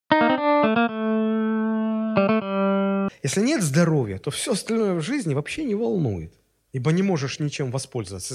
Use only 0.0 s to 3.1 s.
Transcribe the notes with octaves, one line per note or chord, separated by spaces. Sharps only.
D#4
A#3
C4
D4
A3
A#3
A3
G3
A3
G3